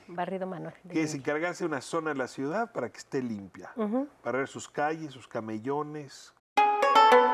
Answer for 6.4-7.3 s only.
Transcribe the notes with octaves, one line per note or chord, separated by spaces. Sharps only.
G#4
C#5
A4
B3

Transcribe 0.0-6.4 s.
barrido manual. que es encargarse de una zona de la ciudad para que esté limpia. Ujú. Barrer sus calles, sus camellones.